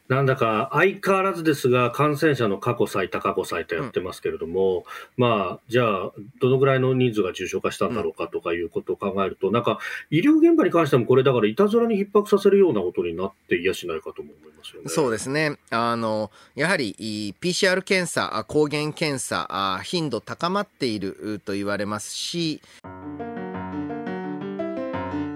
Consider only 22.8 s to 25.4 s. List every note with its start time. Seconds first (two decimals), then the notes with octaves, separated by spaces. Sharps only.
22.84 F#2
23.02 D3
23.20 A#3
23.37 F#3
23.54 F#2
23.72 D3
23.90 A#3
24.07 F#3
24.24 D3
24.41 G3
24.59 E4
24.77 C4
24.93 F#2
25.11 D3